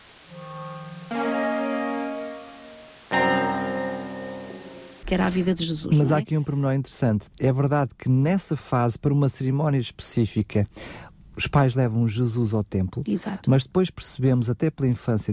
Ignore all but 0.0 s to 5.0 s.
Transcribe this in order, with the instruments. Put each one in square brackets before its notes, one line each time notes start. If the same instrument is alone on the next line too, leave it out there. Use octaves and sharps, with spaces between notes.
[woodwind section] D#3 F3
[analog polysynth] A#3 C#4
[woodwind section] D#5
[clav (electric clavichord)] C2 F#2 C4 A#5